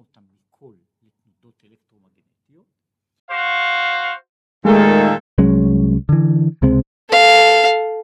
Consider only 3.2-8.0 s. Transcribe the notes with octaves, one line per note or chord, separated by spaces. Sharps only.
F#4 C5 F5
D#2 A#2 D#3 G#3 A3 A4
C2 F#3 G#3 C#4
D3 E3
C#2 C3 G#3 C4
A4 F5